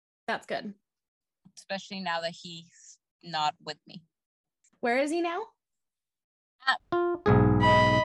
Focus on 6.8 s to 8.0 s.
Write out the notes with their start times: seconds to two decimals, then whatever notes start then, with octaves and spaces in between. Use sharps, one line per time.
6.92 F4
7.26 B1 G#2 G#4
7.61 D#5 B5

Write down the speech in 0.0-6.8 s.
That's good. Especially now that he's not with me. Where is he now? Uh,